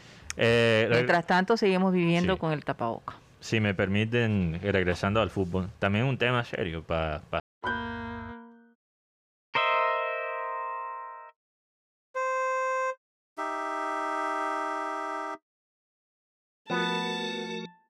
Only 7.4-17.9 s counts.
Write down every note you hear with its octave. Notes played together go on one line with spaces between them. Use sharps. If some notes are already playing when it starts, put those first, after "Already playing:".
A1 E2 G#2 A#3 B5 F#6 G6
A#4 C5 D#5 E5
C5
D#4 G4 E5
F3 A3 B3 F#4 A#4 A5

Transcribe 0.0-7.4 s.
Eh, mientras tanto seguimos viviendo Sí. con el tapaboca. si me permiten, regresando al fútbol, también un tema serio, para